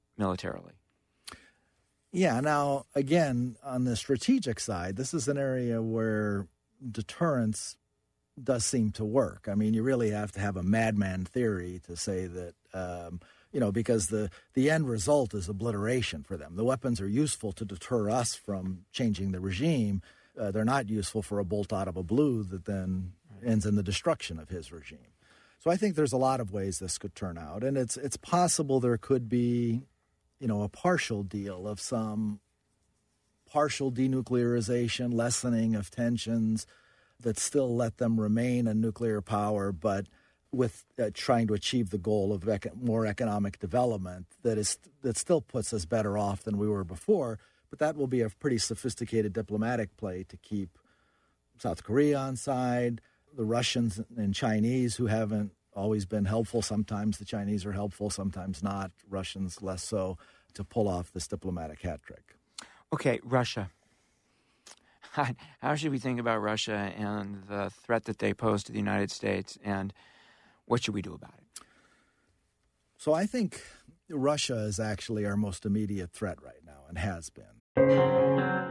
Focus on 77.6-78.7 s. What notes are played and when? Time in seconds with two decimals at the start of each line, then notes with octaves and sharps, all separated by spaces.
77.77 C#3 C5
77.97 F#3 C4
78.18 C#3
78.38 F#3 C4